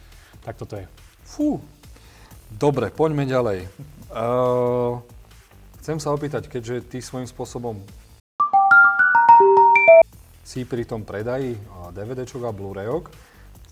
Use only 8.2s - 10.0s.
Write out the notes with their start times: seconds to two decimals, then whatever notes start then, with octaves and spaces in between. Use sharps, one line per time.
8.40 D6
8.53 G5
8.71 F6
8.84 D6
8.99 F#6
9.15 A#5
9.29 A#5
9.40 G4
9.57 A#5
9.76 D7
9.88 E5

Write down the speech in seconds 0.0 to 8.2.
tak toto je. Fú. Dobre, poďme ďalej. Uh, chcem sa opýtať, keďže ty svojím spôsobom